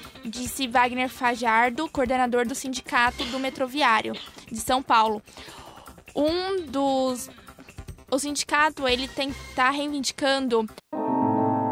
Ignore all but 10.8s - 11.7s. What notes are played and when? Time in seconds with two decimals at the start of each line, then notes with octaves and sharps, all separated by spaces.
10.93 A3 C4 D#4
11.08 C3
11.22 A2
11.37 A3 C4 D#4